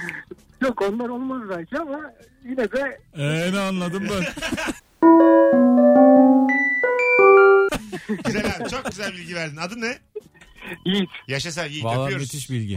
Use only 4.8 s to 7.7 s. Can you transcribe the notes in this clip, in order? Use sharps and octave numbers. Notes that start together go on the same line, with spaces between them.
E4
C#5
B3
D5
C4
C#4
B6
B4
D7
G4
F6